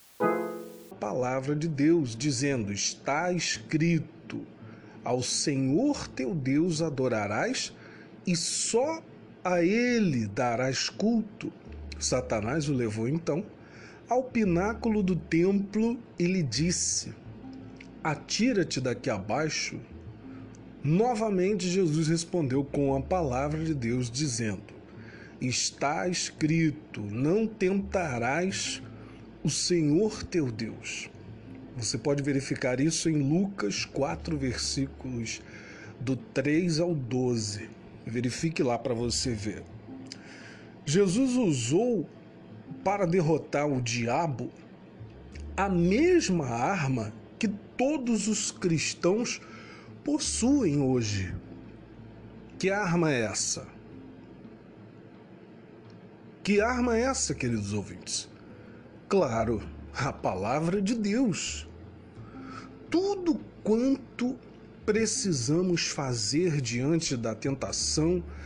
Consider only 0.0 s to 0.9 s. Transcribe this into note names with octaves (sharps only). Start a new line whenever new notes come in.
F3 A3 E4 G#4 B4